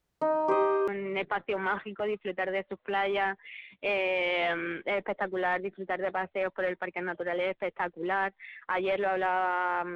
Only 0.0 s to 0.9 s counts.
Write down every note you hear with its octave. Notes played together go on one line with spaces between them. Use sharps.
D#4
G4 C5 D#5